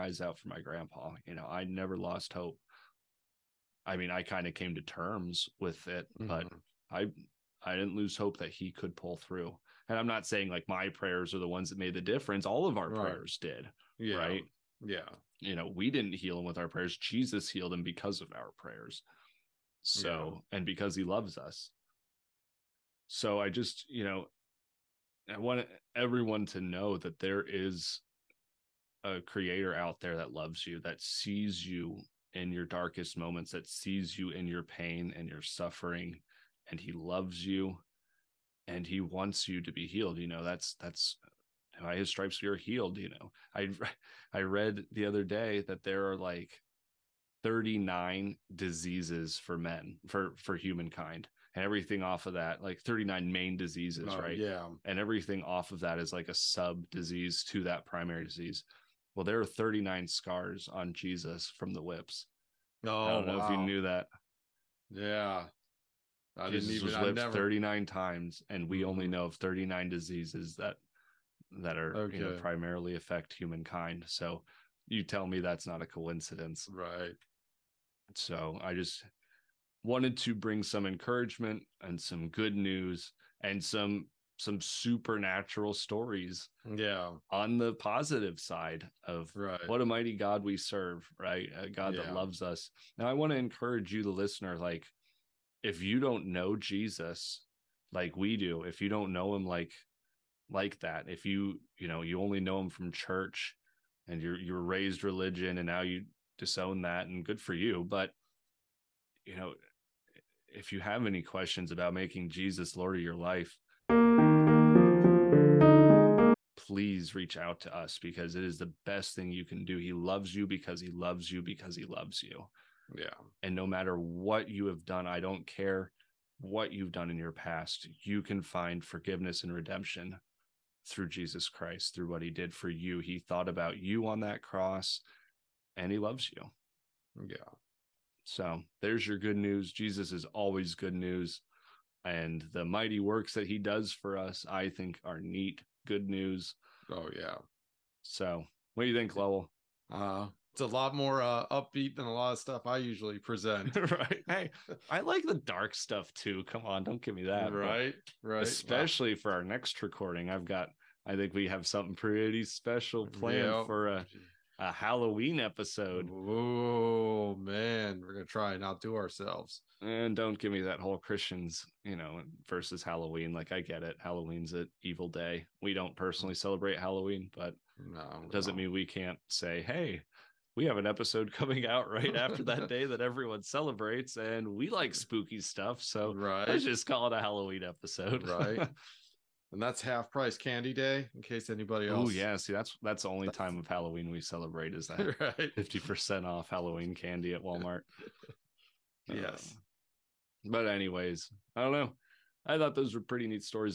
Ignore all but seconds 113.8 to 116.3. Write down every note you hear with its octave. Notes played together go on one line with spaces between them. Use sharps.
A#3
D#3
A#3
F3
F3
D3
D#4
G#3
A#3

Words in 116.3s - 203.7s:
please reach out to us because it is the best thing you can do. He loves you because he loves you because he loves you. Yeah. And no matter what you have done, I don't care what you've done in your past, you can find forgiveness and redemption through Jesus Christ, through what he did for you. He thought about you on that cross and he loves you. Yeah. So there's your good news. Jesus is always good news. And the mighty works that he does for us, I think, are neat, good news. Oh yeah. So what do you think, Lowell? Uh, it's a lot more uh, upbeat than a lot of stuff I usually present. right. Hey, I like the dark stuff too. Come on, don't give me that. but right, right. Especially for our next recording. I've got I think we have something pretty special planned Yep. for a, a Halloween episode. Oh man, we're gonna try and outdo ourselves. And don't give me that whole Christians, you know, versus Halloween. Like I get it. Halloween's an evil day. We don't personally celebrate Halloween, but No, it doesn't no. mean we can't say, hey, we have an episode coming out right after that day that everyone celebrates, and we like spooky stuff. So right, let's just call it a Halloween episode. right. and that's half price candy day. In case anybody else. oh yeah. See, that's that's the only time of Halloween we celebrate is that right. 50% off Halloween candy at Walmart. Yes. Uh, but anyways, I don't know. I thought those were pretty neat stories.